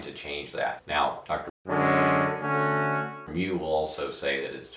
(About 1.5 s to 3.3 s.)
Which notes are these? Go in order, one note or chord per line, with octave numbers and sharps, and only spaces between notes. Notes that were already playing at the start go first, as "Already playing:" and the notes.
F#2 D3 G#3 C#4
D3 A3 C#4 F#4